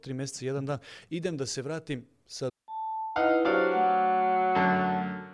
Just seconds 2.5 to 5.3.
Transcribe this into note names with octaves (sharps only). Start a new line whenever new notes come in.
A5
D#4 E4 B4 F5 F#5
F#3 D4 G4 C5 D5 F5
A3 F#5
F#2 D3 A5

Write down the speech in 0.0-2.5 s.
tri meseca, jedan dan, idem da se vratim sa